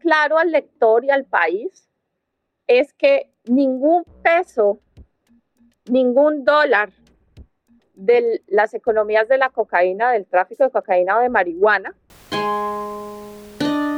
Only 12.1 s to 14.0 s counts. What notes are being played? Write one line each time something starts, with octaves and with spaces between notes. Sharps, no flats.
G#3 G#5 C6
D4 D#5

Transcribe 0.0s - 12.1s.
claro al lector y al país es que ningún peso, ningún dólar de las economías de la cocaína, del tráfico de cocaína o de marihuana,